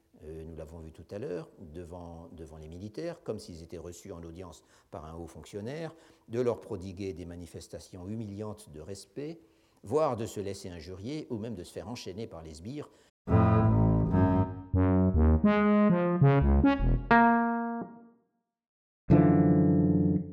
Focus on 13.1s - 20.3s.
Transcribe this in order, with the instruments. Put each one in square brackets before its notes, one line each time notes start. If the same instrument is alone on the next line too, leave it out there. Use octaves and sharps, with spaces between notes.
[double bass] F2 A2
A1
G#1 F#2
[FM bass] F#2
D#2
G#3
F3
C#3
C#2
C#4
E1
[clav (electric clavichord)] A#3
[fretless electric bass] F#2 D3 E3 F3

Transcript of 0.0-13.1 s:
euh, nous l'avons vu tout à l'heure, devant, devant les militaires, comme s'ils étaient reçus en audience par un haut fonctionnaire, de leur prodiguer des manifestations humiliantes de respect, voire de se laisser injurier, ou même de se faire enchaîner par les sbires